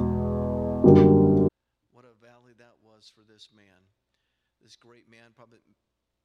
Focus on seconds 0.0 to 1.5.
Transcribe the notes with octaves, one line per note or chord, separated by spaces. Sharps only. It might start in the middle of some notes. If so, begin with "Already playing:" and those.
Already playing: E2 B2 G#3
F#2 D3 G3 A#3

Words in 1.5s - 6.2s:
What a valley that was for this man. This great man, probably